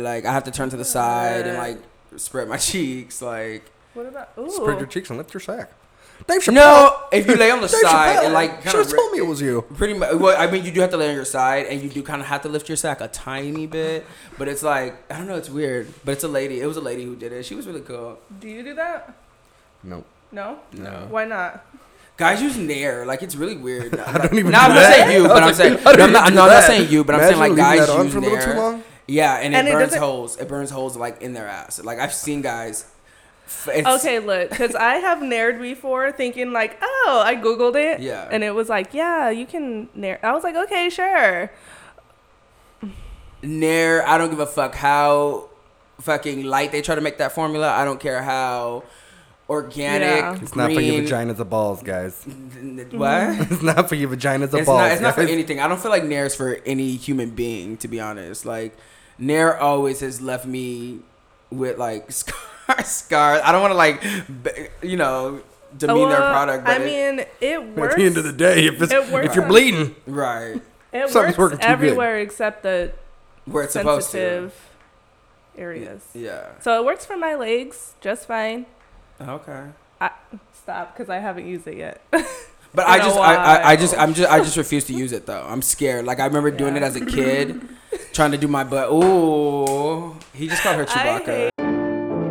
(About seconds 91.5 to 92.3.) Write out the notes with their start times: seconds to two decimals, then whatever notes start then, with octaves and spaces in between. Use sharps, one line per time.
91.58 A2 F3 A3 D4 D5
92.10 E3 A3 C4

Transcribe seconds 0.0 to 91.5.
Like I have to turn to the side and like spread my cheeks. Like what about? Ooh. Spread your cheeks and lift your sack. Dave Chappelle. no, if you lay on the Dave side Chappelle. and like kind Should have told me it was you. Pretty much. Well, I mean, you do have to lay on your side, and you do kind of have to lift your sack a tiny bit. But it's like I don't know. It's weird. But it's a lady. It was a lady who did it. She was really cool. Do you do that? Nope. No. No. Why not? Guys use Nair. Like it's really weird. I don't even No, do I'm not saying you, but I'm saying. I No, I'm not, no, I'm not saying you, but I'm saying like guys that on use for a little Nair. too long. Yeah, and it And burns doesn't- holes. It burns holes like in their ass. Like I've seen guys. F- It's, Okay, look, because I have nared before, thinking like, oh, I googled it, Yeah. and it was like, yeah, you can nair. I was like, okay, sure. Nair. I don't give a fuck how fucking light they try to make that formula. I don't care how organic. Yeah. It's not for your green- Mm-hmm. vaginas or balls, guys. What? It's not for your vaginas or It's balls. not. It's not for anything. I don't feel like Nair's for any human being, to be honest. Like Nair always has left me with like scars. scars. I don't want to like, you know, demean their product. But I it- mean, it works. At the end of the day, if, it's, It works if you're bleeding, right it something's works working too good. everywhere except the where it's supposed to. sensitive areas. Yeah. So it works for my legs just fine. Okay. Stop, because I haven't used it yet. But I just, I, I, I just. I'm just, I just refuse to use it though. I'm scared. Like I remember doing it as a kid, trying to do my butt. Ooh, he just called her Chewbacca. I Chewbacca.